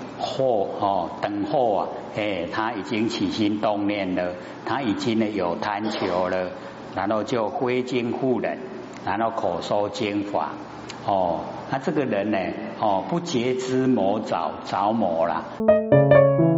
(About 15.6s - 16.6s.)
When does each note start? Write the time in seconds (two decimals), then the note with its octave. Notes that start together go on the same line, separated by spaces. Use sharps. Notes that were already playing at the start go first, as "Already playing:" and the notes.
Already playing: A3
15.68 D#5
15.92 C#3 D5
16.11 D5
16.15 C#5
16.38 E3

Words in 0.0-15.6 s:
或哦等候啊，哎，他已经起心动念了，他已经呢有贪求了，然后就挥金护人，然后口说经法。哦，那这个人呢？哦，不觉知魔着着魔了，